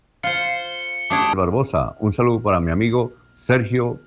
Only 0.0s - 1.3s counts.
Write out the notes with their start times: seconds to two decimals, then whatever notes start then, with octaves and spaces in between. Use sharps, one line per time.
0.23 F4 C5 C#7 G7
1.10 A3 D4 G4 D6 D#6 G#6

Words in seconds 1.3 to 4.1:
Barbosa. Un saludo para mi amigo Sergio